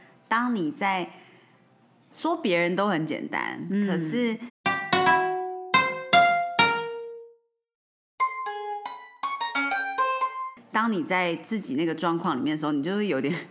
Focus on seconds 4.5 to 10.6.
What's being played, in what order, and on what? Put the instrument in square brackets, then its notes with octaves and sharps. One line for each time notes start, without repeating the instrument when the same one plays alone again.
[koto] G4
F#4
E4
C5
F5
A#4
[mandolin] C6
G#4
B5
C#6
A#5
C#4
G5
C5
C6